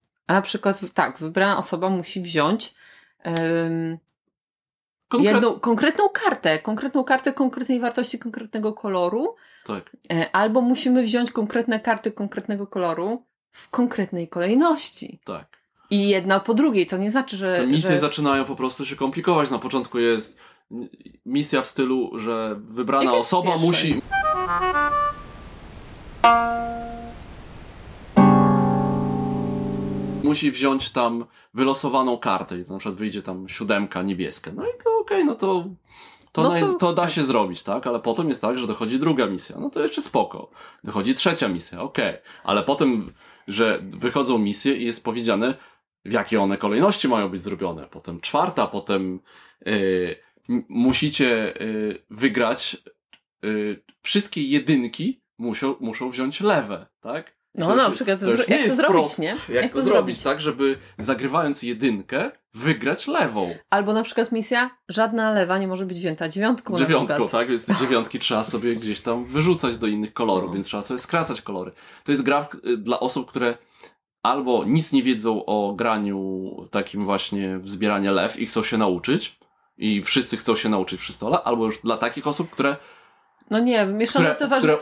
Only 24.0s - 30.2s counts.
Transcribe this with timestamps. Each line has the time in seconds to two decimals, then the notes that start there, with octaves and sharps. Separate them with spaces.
24.12 G5
24.23 D#5
24.35 F#4
24.47 F3
24.60 F#4
24.73 D4
24.90 D5
26.24 A#3
28.16 G2 C#3 G3 B3 D4 C#5